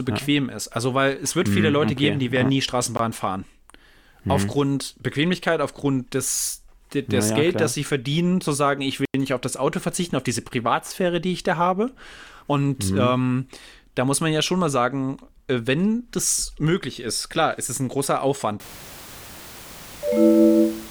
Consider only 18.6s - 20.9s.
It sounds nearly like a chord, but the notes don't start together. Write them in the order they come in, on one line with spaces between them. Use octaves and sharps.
D5 B4 A3 E4